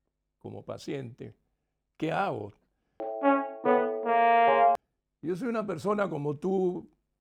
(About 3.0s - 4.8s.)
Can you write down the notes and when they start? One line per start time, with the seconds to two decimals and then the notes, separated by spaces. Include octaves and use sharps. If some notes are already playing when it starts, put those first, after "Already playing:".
Already playing: E4 A4 C#5 E5 G5
3.22 C#4
3.64 B3 E4 A4 C#5 E5 G5
4.06 A#3
4.47 G#4 C#5 F5 G#5 C6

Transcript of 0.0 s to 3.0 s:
como paciente. ¿Qué hago?